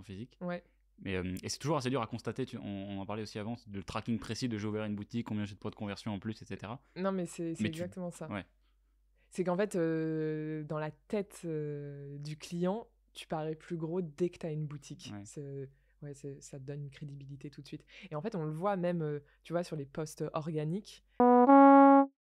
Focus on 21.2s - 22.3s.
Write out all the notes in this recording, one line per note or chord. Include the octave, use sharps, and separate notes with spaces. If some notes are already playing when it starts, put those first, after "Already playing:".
Already playing: B3
C#4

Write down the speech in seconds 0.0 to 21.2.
en physique. ouais. Mais, euh, et c'est toujours assez dur à constater, tu- on, on en parlait aussi avant, le tracking précis de j'ai ouvert une boutique, combien j'ai de points de conversion en plus, etc. Non, mais c'est tu- exactement ça. ouais. C'est qu'en fait, euh, dans la tête euh, du client, tu parais plus gros dès que tu as une boutique. Ouais. Ouais, ça te donne une crédibilité tout de suite. Et en fait, on le voit même, tu vois, sur les posts organiques,